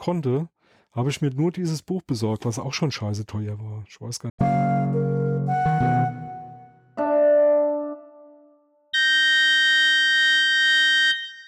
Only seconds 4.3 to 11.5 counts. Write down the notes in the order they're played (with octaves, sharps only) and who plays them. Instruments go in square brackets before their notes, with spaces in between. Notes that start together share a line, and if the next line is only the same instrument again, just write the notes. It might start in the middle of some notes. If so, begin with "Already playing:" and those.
[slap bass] C#3 F#3 A#3 [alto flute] F5
[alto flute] A#4
F#5
[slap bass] D#3
B2 D#3 E3
[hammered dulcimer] D4 E5
[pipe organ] G6 A#6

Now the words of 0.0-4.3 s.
konnte, habe ich mir nur dieses Buch besorgt, was auch schon scheiße teuer war. Ich weiß gar